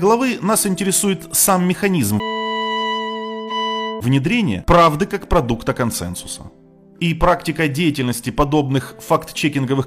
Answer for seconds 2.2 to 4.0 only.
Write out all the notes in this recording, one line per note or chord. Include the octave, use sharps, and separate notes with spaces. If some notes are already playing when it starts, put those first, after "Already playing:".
Already playing: A3 B5
A3 B5